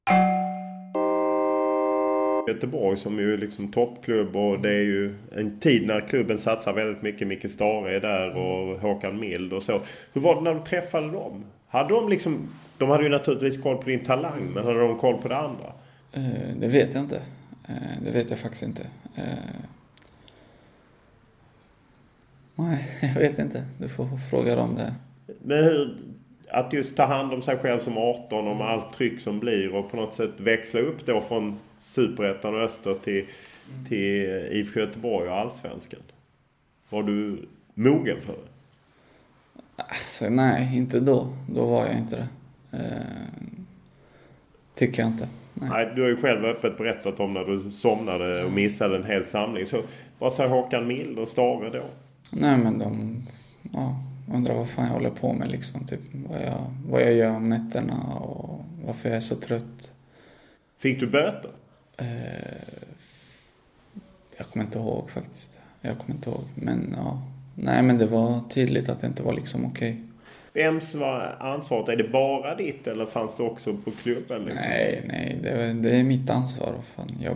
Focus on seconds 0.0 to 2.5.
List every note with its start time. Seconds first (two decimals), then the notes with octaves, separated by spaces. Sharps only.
0.07 F#3 F#5 G5
0.95 D#4 G4 C5